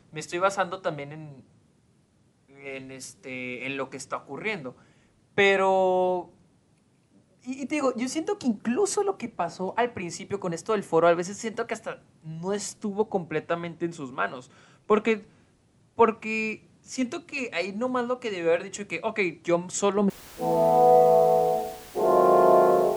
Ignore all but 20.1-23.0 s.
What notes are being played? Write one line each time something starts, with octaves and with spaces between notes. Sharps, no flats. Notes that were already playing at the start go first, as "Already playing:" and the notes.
E3 A3 B3
D#3 F#3 G#3 A3 C4 F4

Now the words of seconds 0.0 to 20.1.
Me estoy basando también en, en, este, en lo que está ocurriendo. Pero y, te digo, yo siento que incluso lo que pasó al principio con esto del foro, a veces siento que hasta no estuvo completamente en sus manos. Porque, porque siento que ahí nomás lo que debió haber dicho que, ok, yo solo me